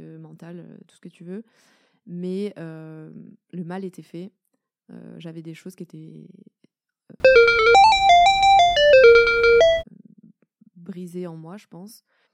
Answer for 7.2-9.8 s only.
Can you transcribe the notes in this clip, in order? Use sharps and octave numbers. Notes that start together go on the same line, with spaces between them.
C5
A#4
A#4
A4
A#4
G5
A5
G5
F5
G5
G5
F5
D5
C5
A#4
A#4
A#4
A#4
E5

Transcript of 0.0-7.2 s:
mentales tout ce que tu veux mais le mal était fait j'avais des choses qui étaient